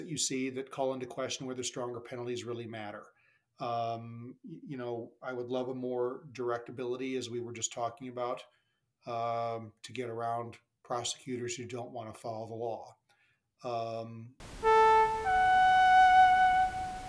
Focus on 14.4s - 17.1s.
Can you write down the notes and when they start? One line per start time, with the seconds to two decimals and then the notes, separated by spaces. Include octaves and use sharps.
14.65 A4
15.27 F#5